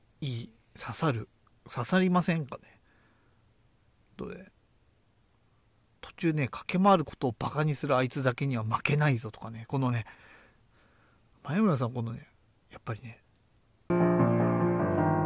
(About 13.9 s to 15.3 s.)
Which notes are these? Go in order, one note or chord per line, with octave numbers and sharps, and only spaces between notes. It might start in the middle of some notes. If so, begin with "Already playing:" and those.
Already playing: A#1 F3
A#1
A#2
A#1
F3
G1
D#3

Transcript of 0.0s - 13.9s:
いい、刺さる、刺さりませんかね？とで、途中ね、駆け回ることをバカにするあいつだけには負けないぞとかね、このね、前村さんこのね、やっぱりね、